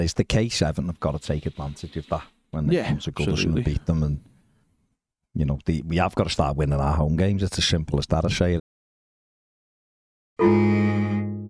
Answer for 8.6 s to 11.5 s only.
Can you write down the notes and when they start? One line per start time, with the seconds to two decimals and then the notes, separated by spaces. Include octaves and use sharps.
10.39 G#2 G#3 E4 F4 A4